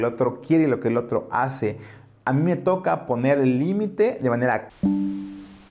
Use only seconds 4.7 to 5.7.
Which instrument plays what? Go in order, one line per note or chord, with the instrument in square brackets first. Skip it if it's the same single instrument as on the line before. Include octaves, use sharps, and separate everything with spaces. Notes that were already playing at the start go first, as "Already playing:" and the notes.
[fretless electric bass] G3 D4